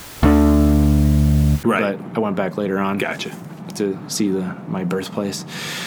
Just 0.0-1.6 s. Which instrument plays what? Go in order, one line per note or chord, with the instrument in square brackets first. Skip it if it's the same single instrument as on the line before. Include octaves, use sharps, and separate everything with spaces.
[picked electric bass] D2 D3